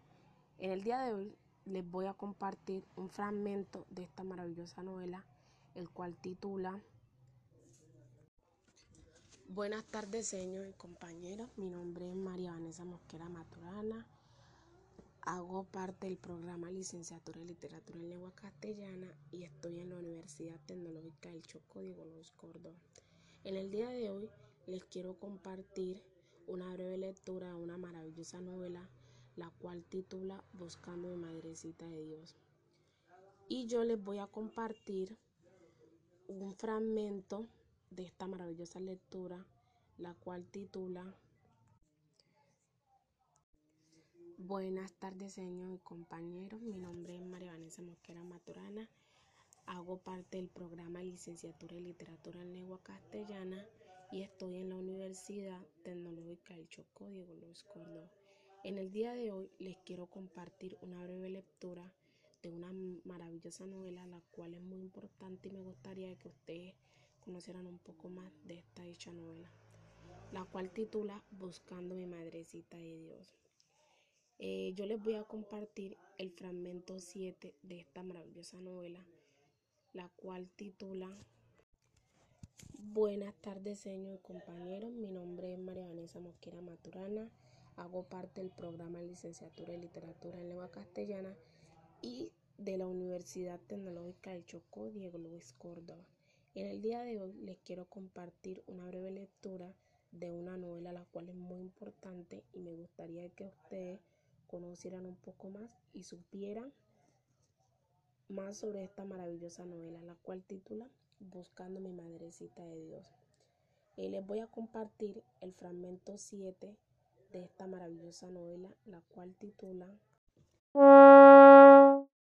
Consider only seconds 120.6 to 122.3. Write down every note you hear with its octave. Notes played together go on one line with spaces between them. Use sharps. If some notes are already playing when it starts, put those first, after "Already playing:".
C#4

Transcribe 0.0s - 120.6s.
En el día de hoy les voy a compartir un fragmento de esta maravillosa novela, el cual titula Buenas tardes, señor y compañeros. Mi nombre es María Vanessa Mosquera Maturana. Hago parte del programa Licenciatura en Literatura en Lengua Castellana y estoy en la Universidad Tecnológica del Choco Diego Luis Córdoba. En el día de hoy les quiero compartir una breve lectura de una maravillosa novela, la cual titula Buscando mi Madrecita de Dios. Y yo les voy a compartir un fragmento de esta maravillosa lectura, la cual titula Buenas tardes, señor y compañeros. Mi nombre es María Vanessa Mosquera Maturana. Hago parte del programa Licenciatura en Literatura en Lengua Castellana y estoy en la Universidad Tecnológica del Chocó Diego Luis Córdoba. En el día de hoy les quiero compartir una breve lectura de una maravillosa novela, la cual es muy importante y me gustaría que ustedes conocieran un poco más de esta dicha novela, la cual titula Buscando mi madrecita de Dios. Eh, yo les voy a compartir el fragmento 7 de esta maravillosa novela, la cual titula Buenas tardes, señor compañeros. Mi nombre es María Vanessa Mosquera Maturana. Hago parte del programa de licenciatura en literatura en lengua castellana y de la Universidad Tecnológica del Chocó Diego Luis Córdoba. En el día de hoy les quiero compartir una breve lectura de una novela la cual es muy importante y me gustaría que ustedes conocieran un poco más y supieran más sobre esta maravillosa novela, la cual titula Buscando mi madrecita de Dios. Y les voy a compartir el fragmento 7 de esta maravillosa novela, la cual titula